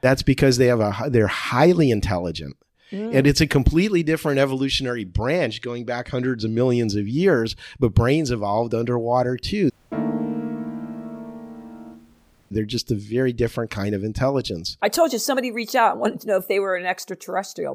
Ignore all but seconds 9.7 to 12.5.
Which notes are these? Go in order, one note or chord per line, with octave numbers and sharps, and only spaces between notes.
D#3 A3 A#3 D4 E4